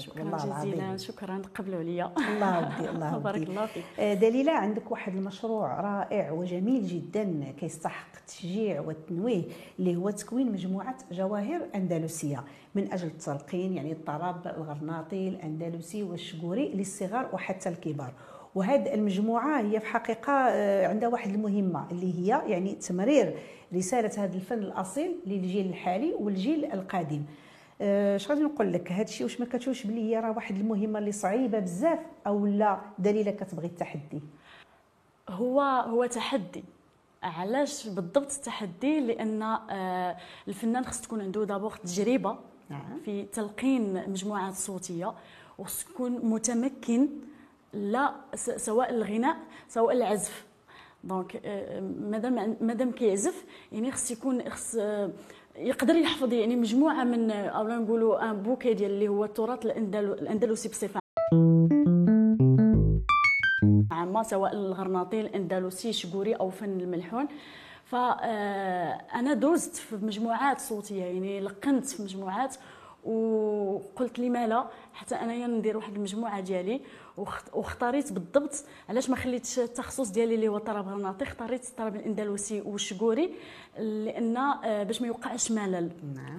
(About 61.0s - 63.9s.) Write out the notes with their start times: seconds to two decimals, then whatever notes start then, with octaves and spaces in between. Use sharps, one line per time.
61.17 E5
61.32 E3
61.71 D4
61.86 F3
62.07 A3
62.40 C3
62.58 A3
62.73 G#1
63.09 D6
63.24 C#7
63.43 G6
63.62 G#2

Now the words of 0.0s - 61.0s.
شكرا والله جزيلا. العظيم شكرا. تقبلوا عليا الله ودي الله ودي بارك الله فيك. آه، دليلة عندك واحد المشروع رائع وجميل جدا كيستحق التشجيع والتنويه اللي هو تكوين مجموعة جواهر أندلسية. من أجل التلقين يعني الطرب الغرناطي الأندلسي والشقوري للصغار وحتى الكبار. وهذه المجموعة هي في حقيقة آه، عندها واحد المهمة اللي هي يعني تمرير رسالة هذا الفن الأصيل للجيل الحالي والجيل القادم. آه، اش غادي نقول لك هذا الشيء واش ما كتشوفش بلي هي راه واحد المهمة اللي صعيبة بزاف أو لا دليله كتبغي التحدي؟ هو هو تحدي. علاش بالضبط التحدي؟ لأن آه، الفنان خص تكون عنده دابور تجربة نعم. في تلقين مجموعات صوتية وخص يكون متمكن لا سواء الغناء سواء العزف donc آه، مادام مادام كيعزف يعني خص يكون خص آه، يقدر يحفظ يعني مجموعة من أو نقولوا un bouquet ديال اللي هو التراث الأندلسي بصفة